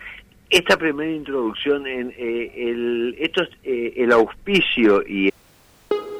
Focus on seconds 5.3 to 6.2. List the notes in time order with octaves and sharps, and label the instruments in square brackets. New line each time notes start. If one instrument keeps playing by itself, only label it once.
[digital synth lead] G#4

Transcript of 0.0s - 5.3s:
Esta primera introducción, en eh, el, esto es eh, el auspicio y